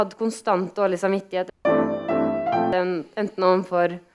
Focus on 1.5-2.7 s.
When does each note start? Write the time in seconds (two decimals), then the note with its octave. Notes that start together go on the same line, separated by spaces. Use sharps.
1.65 G2 E3 A3 C4 D5
2.08 G2 E3 A3 C4 E5
2.46 F5
2.52 A#2 F3 A3 C4 G5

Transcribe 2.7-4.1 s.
enten overfor